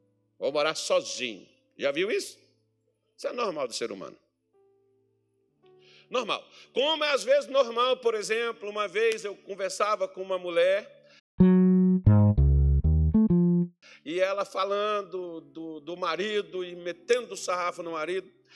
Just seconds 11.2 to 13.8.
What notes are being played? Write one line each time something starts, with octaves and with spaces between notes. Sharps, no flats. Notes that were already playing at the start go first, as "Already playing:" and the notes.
F#3
G#2
C#2
D#2
A3
F3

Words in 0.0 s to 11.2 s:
Vou morar sozinho. Já viu isso? Isso é normal do ser humano normal. Como é às vezes normal, por exemplo, uma vez eu conversava com uma mulher